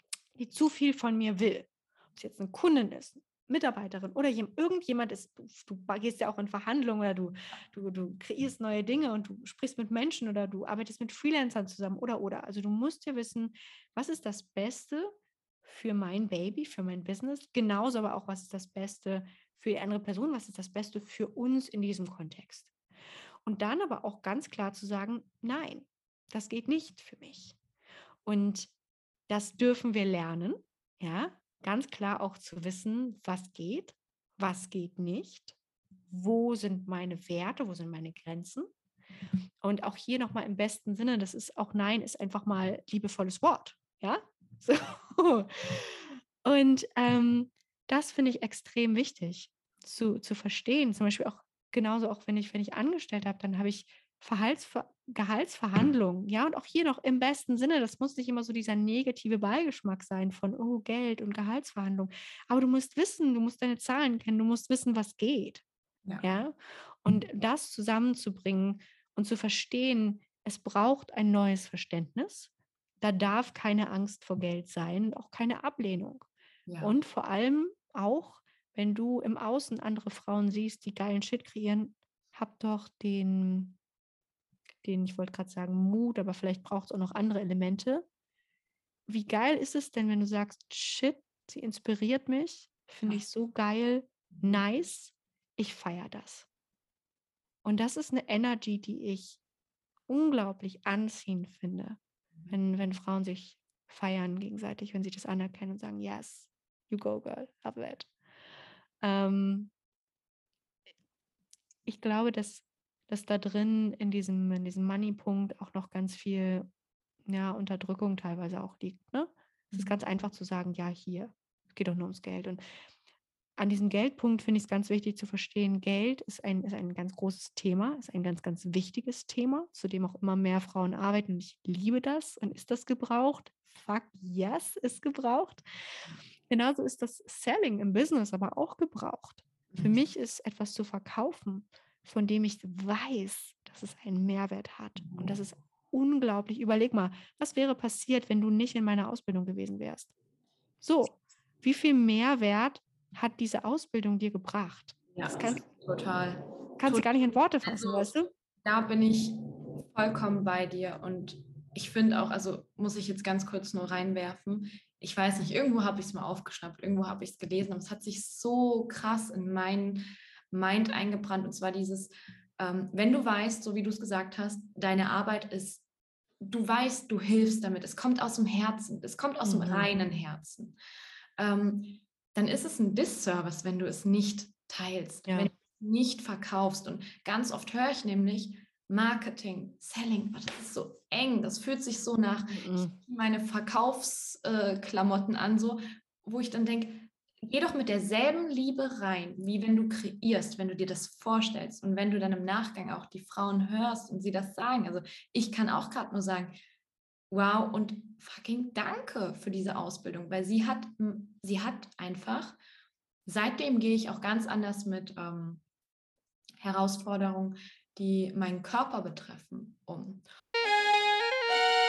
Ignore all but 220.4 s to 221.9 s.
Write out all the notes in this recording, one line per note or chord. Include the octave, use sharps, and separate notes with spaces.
A#4
G#4 G#5
G#4
A#4
C5
A#4
F#5